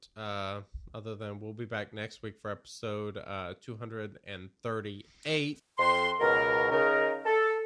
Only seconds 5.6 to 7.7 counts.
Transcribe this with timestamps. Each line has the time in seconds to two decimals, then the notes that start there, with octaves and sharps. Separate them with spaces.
5.78 F2 C6
6.20 C#2 B2 A#4
6.70 C#3 D#4 A#4
7.25 A4